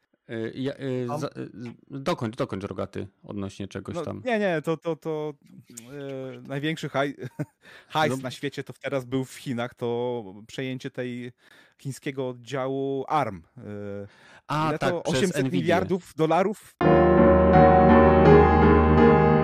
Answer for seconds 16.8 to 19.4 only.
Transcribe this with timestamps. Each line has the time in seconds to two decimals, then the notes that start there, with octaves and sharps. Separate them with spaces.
16.81 D#2 D#3 F#3 F4
17.17 D#2 D#3 F#3
17.53 D#2 D#3 F#3 F#4
17.89 D#2 D#3 F#3
18.25 D#2 D#3 G#3 G#4
18.61 D#2 D#3 G#3
18.97 D#2 D#3 G#3 G#4